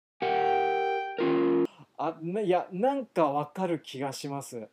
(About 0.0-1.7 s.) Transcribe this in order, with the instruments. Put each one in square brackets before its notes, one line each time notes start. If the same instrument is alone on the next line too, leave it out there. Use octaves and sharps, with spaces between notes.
[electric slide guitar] G4 A#4 F#5 [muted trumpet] G5
[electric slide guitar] C#4 F4 A#4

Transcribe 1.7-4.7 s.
あああいやなんかわかる気がします。